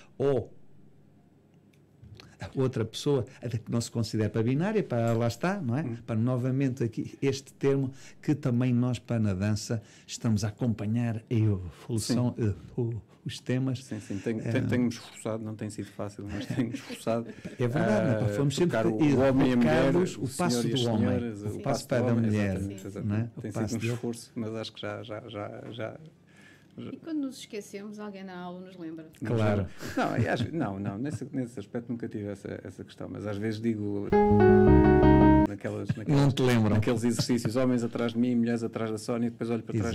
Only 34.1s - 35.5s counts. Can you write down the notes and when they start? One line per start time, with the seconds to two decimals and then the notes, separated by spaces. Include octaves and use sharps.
34.12 G#3 G#4
34.30 G#2
34.40 F#4
34.49 G#3
34.67 C#2 D#4
34.84 C#2 F#4
35.03 C#2 D#4
35.21 G#3 D#4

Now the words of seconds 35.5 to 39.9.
naquelas, naquelas, não te lembram. naqueles exercícios, homens atrás de mim, mulheres atrás da Sónia, e depois olho para trás